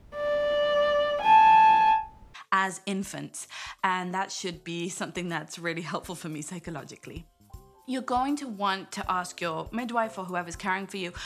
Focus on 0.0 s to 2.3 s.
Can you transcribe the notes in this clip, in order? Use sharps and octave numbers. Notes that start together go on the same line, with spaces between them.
D5
G#5 A5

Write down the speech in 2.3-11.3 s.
as infants. And that should be something that's really helpful for me psychologically you're going to want to ask your midwife or whoever's caring for you